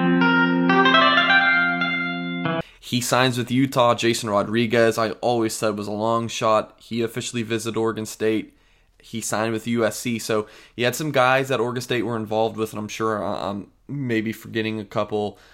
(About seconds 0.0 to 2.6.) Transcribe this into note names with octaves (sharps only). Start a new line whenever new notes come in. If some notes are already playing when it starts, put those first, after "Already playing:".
Already playing: F3 C4
A#4
G4
C5
E5
D5
F5
G5
F5
F5
E3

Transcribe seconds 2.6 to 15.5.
He signs with Utah. Jason Rodriguez, I always said was a long shot. He officially visited Oregon State. He signed with USC, so he had some guys that Oregon State were involved with, and I'm sure uh, I'm maybe forgetting a couple